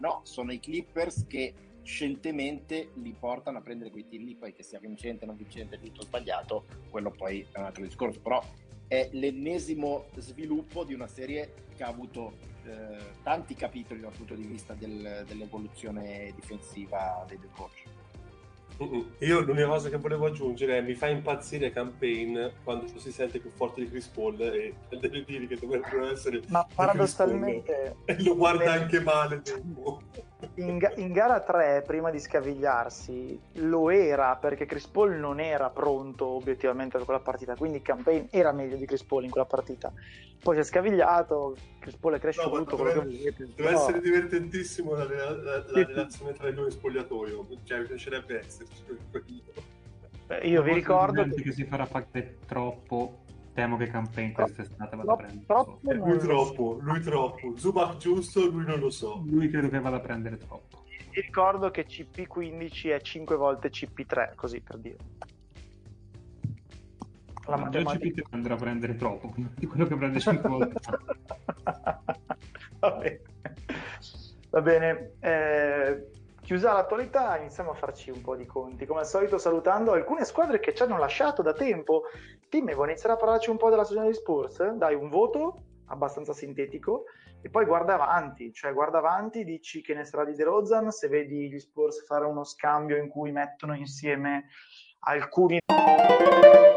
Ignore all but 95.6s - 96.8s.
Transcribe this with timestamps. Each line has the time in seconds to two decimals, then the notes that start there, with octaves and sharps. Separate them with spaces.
95.69 D#4 A#5
95.78 A5
95.87 A#4 G5
95.98 F5
96.04 G4
96.09 B4
96.20 F4 C5
96.26 C#5
96.32 C5
96.36 F4
96.43 D5
96.54 B4 D5